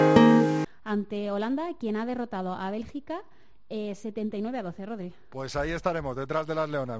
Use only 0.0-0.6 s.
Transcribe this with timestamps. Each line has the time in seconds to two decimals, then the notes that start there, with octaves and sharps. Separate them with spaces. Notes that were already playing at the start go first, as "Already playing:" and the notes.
Already playing: D#3 C4 G#4
0.16 A#3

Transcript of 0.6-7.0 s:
ante Holanda, quien ha derrotado a Bélgica 79 eh, a 12, Rodri. Pues ahí estaremos, detrás de las Leonas.